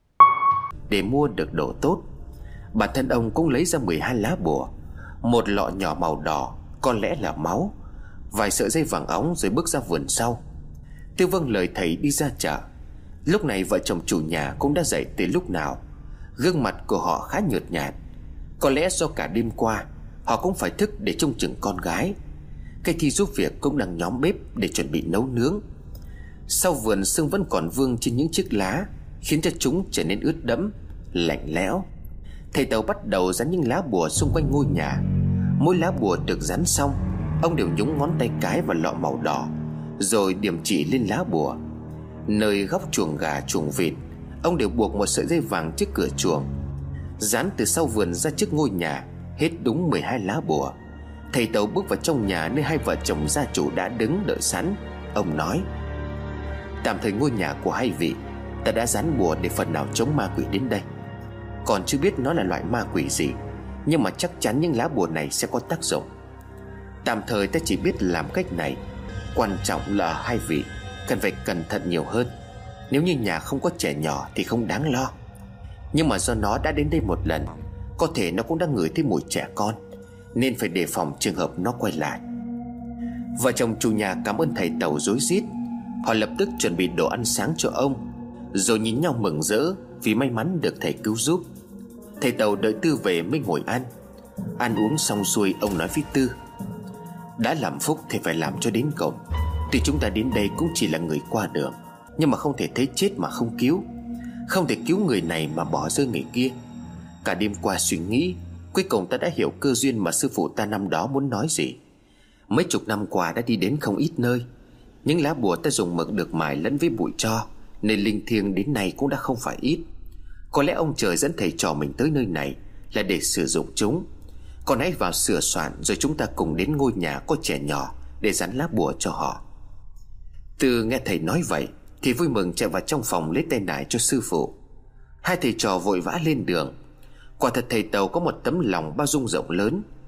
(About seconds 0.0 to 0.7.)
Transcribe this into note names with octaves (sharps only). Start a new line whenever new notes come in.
C#6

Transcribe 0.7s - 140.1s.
Để mua được đồ tốt. Bản thân ông cũng lấy ra 12 lá bùa, Một lọ nhỏ màu đỏ, Có lẽ là máu, Vài sợi dây vàng óng rồi bước ra vườn sau. Tư vâng lời thầy đi ra chợ. Lúc này vợ chồng chủ nhà cũng đã dậy từ lúc nào. Gương mặt của họ khá nhợt nhạt. Có lẽ do cả đêm qua, Họ cũng phải thức để trông chừng con gái. Cây thi giúp việc cũng đang nhóm bếp Để chuẩn bị nấu nướng. Sau vườn sương vẫn còn vương trên những chiếc lá, Khiến cho chúng trở nên ướt đẫm, Lạnh lẽo. Thầy tàu bắt đầu dán những lá bùa xung quanh ngôi nhà. Mỗi lá bùa được dán xong, Ông đều nhúng ngón tay cái vào lọ màu đỏ, Rồi điểm chỉ lên lá bùa. Nơi góc chuồng gà chuồng vịt Ông đều buộc một sợi dây vàng trước cửa chuồng. Dán từ sau vườn ra trước ngôi nhà, Hết đúng 12 lá bùa. Thầy Tàu bước vào trong nhà Nơi hai vợ chồng gia chủ đã đứng đợi sẵn. Ông nói, Tạm thời ngôi nhà của hai vị, Ta đã dán bùa để phần nào chống ma quỷ đến đây. Còn chưa biết nó là loại ma quỷ gì, Nhưng mà chắc chắn những lá bùa này sẽ có tác dụng. Tạm thời ta chỉ biết làm cách này. Quan trọng là hai vị Cần phải cẩn thận nhiều hơn. Nếu như nhà không có trẻ nhỏ thì không đáng lo. Nhưng mà do nó đã đến đây một lần, có thể nó cũng đã ngửi thấy mùi trẻ con, Nên phải đề phòng trường hợp nó quay lại. Vợ chồng chủ nhà cảm ơn thầy tàu rối rít. Họ lập tức chuẩn bị đồ ăn sáng cho ông, Rồi nhìn nhau mừng rỡ Vì may mắn được thầy cứu giúp. Thầy tàu đợi Tư về mới ngồi ăn. Ăn uống xong xuôi, ông nói với Tư, Đã làm phúc thì phải làm cho đến cổng. Tuy chúng ta đến đây cũng chỉ là người qua đường. Nhưng mà không thể thấy chết mà không cứu. Không thể cứu người này mà bỏ rơi người kia. Cả đêm qua suy nghĩ, Cuối cùng ta đã hiểu cơ duyên mà sư phụ ta năm đó muốn nói gì. Mấy chục năm qua đã đi đến không ít nơi. Những lá bùa ta dùng mực được mài lẫn với bụi cho, Nên linh thiêng đến nay cũng đã không phải ít. Có lẽ ông trời dẫn thầy trò mình tới nơi này Là để sử dụng chúng. Còn hãy vào sửa soạn Rồi chúng ta cùng đến ngôi nhà có trẻ nhỏ Để dán lá bùa cho họ. Từ nghe thầy nói vậy thì vui mừng chạy vào trong phòng lấy tay nải cho sư phụ. Hai thầy trò vội vã lên đường. Quả thật thầy Tàu có một tấm lòng bao dung rộng lớn.